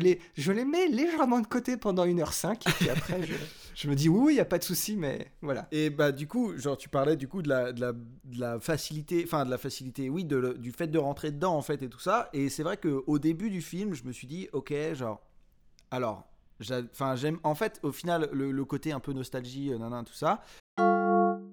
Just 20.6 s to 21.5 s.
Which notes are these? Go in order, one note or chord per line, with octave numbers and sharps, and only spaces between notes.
G3 F4 A4 F5 C#6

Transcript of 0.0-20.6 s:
les, je les mets légèrement de côté pendant 1h05. Et puis après, je, me dis oui, il n'y a pas de souci, mais voilà. Et bah du coup, genre tu parlais du coup de la, de la, facilité, enfin de la facilité, oui, de, du fait de rentrer dedans en fait et tout ça. Et c'est vrai que au début du film, je me suis dit, ok, genre, alors, j'aime, en fait, au final, le, côté un peu nostalgie, euh, nanan, tout ça,